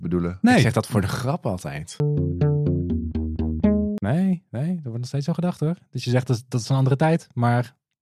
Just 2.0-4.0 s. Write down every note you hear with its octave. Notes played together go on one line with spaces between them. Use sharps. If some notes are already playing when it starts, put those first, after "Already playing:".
Already playing: D3
F2
D3
F2
D#2
D#2
D#2
D#2 G#3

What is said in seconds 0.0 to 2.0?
bedoelen. Nee. Ik zeg dat voor de grap altijd.